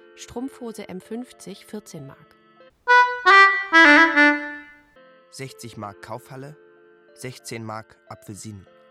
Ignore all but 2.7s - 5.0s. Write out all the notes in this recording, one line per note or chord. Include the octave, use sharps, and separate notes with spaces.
B4
F#4
G4
E4
D4
E4
D4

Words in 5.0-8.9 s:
60 Mark Kaufhalle, 16 Mark Apfelsinen.